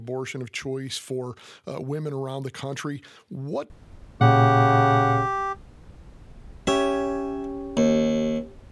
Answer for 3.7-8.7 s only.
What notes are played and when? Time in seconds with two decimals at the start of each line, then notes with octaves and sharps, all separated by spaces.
4.21 A#2 C#3 G4 F#5
6.67 C#4 G4 C#5 E5
7.77 D#2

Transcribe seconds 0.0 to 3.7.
abortion of choice for uh, women around the country. What